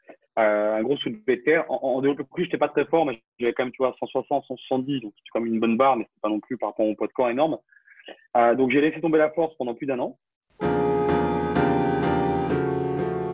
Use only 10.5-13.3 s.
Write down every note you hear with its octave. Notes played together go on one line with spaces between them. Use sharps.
E2 C#3 F3 A#3 D4 G#4
E2 C#3 F3 A#3 D4
E2 C#3 F3 A#3 D4 G4
E2 C#3 F3 A#3 D4 G4
C#3 F3 A3 F#4
C#3 F3 A3